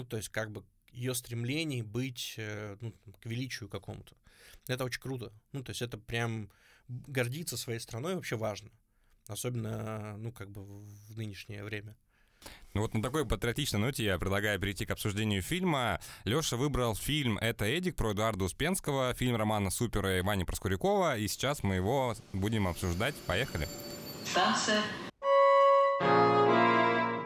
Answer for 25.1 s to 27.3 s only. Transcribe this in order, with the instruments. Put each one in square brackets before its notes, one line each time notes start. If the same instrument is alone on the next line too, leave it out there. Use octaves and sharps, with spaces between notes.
[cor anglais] C#5 [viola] B5
[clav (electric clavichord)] A#2 C#3 F3 [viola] G#4
[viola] A#3 E4 [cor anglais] F4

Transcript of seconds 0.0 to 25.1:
то есть, как бы ее стремлений быть э, ну, к величию какому-то. Это очень круто. Ну, то есть, это прям гордиться своей страной вообще важно. Особенно, ну, как бы в в нынешнее время. Ну вот на такой патриотичной ноте я предлагаю перейти к обсуждению фильма. Леша выбрал фильм «Это Эдик» про Эдуарда Успенского, фильм романа Супера и Вани Проскурякова, и сейчас мы его будем обсуждать. Поехали. Станция